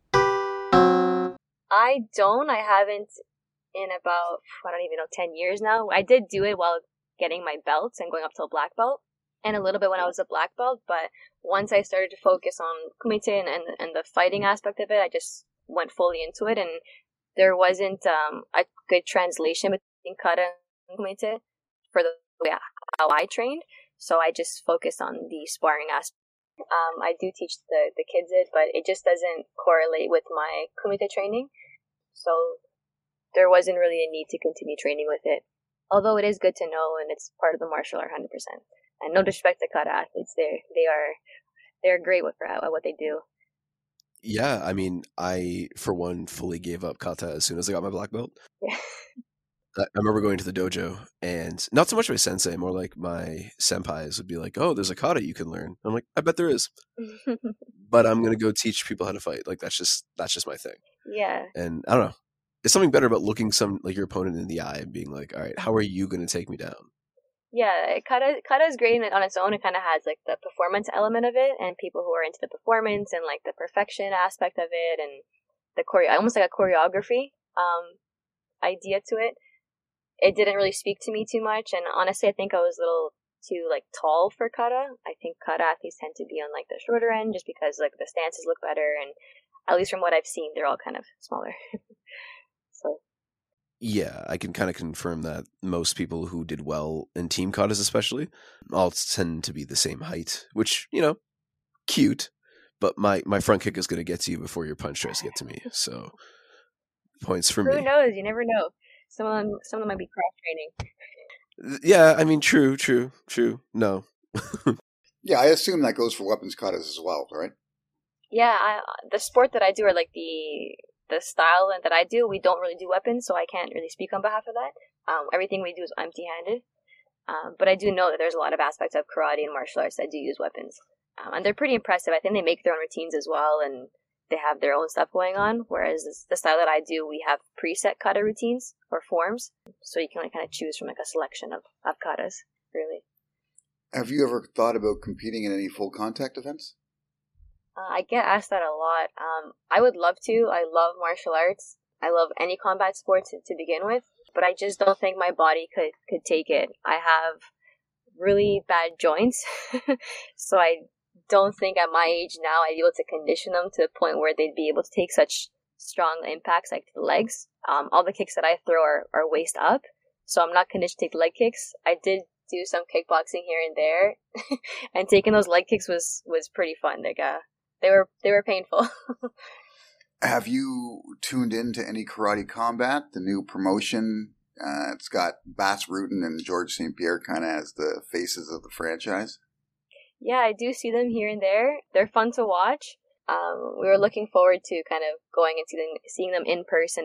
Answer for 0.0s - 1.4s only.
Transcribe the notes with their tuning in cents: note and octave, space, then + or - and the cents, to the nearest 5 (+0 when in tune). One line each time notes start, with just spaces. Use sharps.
G4 +0 B4 +0
F#3 -25 C4 +0